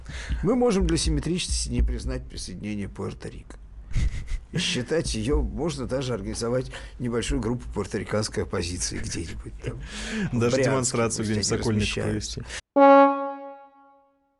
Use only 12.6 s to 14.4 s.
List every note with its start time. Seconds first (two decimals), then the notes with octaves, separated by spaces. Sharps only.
12.77 C#4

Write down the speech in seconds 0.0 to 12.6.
Мы можем для симметричности не признать присоединение Пуэрто-Рико. И считать ее, можно даже организовать небольшую группу пуэрториканской оппозиции где-нибудь там. Даже демонстрацию где-нибудь в Сокольнике провести.